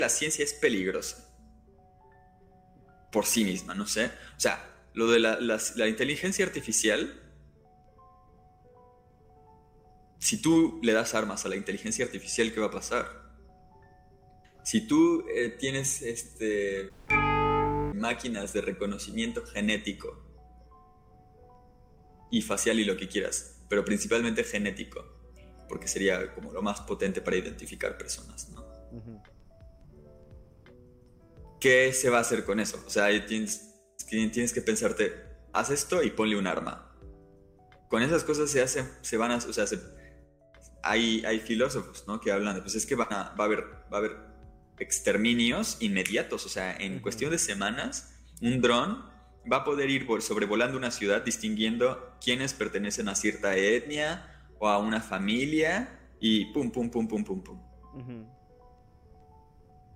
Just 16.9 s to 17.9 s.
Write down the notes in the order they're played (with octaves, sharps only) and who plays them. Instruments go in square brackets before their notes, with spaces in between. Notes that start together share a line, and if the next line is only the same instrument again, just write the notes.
[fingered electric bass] G1 [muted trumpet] G#4 [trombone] A4 [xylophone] D7